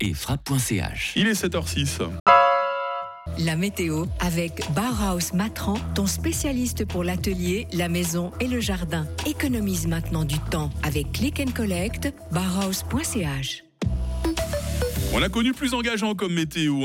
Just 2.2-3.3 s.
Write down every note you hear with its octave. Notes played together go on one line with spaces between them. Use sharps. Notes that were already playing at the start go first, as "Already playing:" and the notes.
C#5 F5 B5 D#6 E6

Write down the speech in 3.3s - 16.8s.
La météo avec Bauhaus Matran, ton spécialiste pour l'atelier, la maison et le jardin. Économise maintenant du temps avec Click and Collect, bauhaus.ch. On a connu plus engageant comme météo,